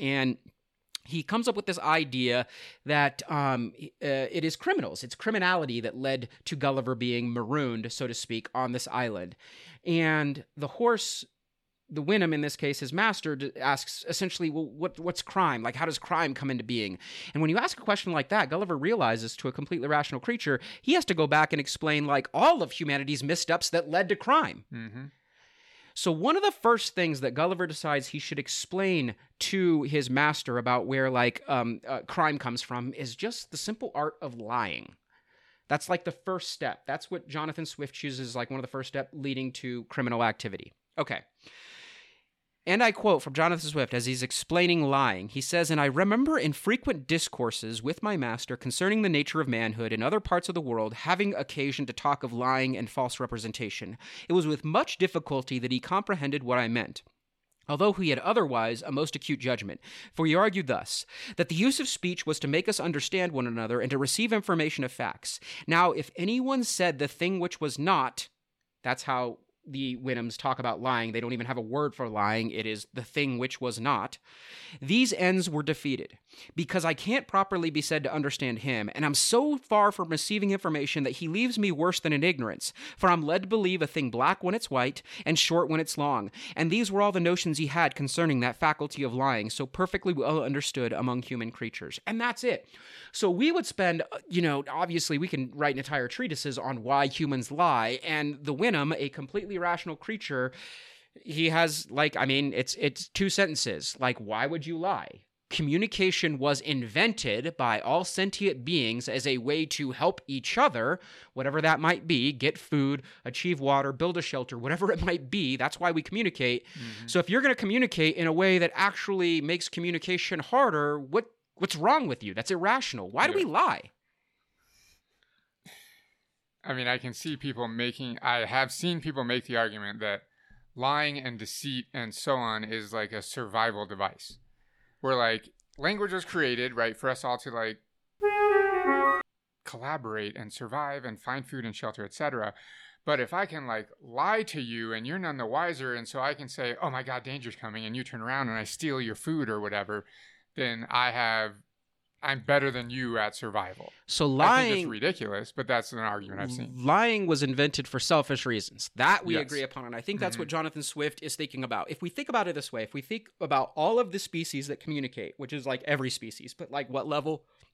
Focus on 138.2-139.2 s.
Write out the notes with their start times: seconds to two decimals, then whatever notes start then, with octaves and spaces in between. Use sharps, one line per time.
138.22 G#4
138.49 G4
138.70 F#4
138.86 C#4
139.06 D#6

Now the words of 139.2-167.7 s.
collaborate and survive and find food and shelter, etc. But if I can like lie to you and you're none the wiser, and so I can say, oh my God, danger's coming, and you turn around and I steal your food or whatever, then I have I'm better than you at survival. So I think lying it's ridiculous, but that's an argument I've seen. lying was invented for selfish reasons. That we Yes. agree upon. And I think that's what Jonathan Swift is thinking about. If we think about it this way, if we think about all of the species that communicate, which is like every species, but like what level,